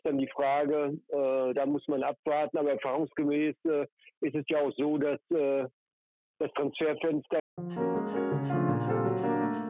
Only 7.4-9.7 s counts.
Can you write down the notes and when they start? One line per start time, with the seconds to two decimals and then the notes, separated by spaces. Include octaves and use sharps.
7.58 F3
7.76 A#3 C#4 F#4 A#4
7.95 G#3
8.13 C#4 F#4 A#4 C#5
8.31 C#3
8.49 F3 A3 D4 F4
8.68 A#2
8.86 G3 C4 F4 A4
9.05 F#3
9.23 A#3 D4
9.41 A3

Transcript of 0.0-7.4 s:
dann die Frage, äh, da muss man abwarten, aber erfahrungsgemäß äh, ist es ja auch so, dass äh, das Transferfenster